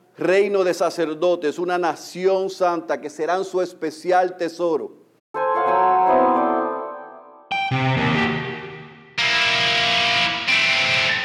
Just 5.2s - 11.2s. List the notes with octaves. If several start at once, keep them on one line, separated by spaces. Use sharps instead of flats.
A4 C5 G#5
C5 C#5 F5 F#5
F#3 G#5 A#5 E6
B3 C4 E4 C6
A4 D5 G5
G5
C3
D#2
F#4 G4
A#3 E4
A3 C4